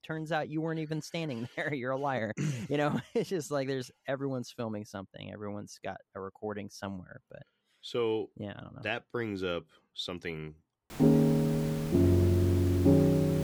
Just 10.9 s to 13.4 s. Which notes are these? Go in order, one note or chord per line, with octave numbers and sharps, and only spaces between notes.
D#3 A#3 C#4 G#4
F#1 F#2 F3
D#3 F#3 C#4 G#4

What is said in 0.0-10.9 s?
Turns out you weren't even standing there. You're a liar. you know, it's just like there's everyone's filming something. Everyone's got a recording somewhere. But So yeah, I don't know. that brings up something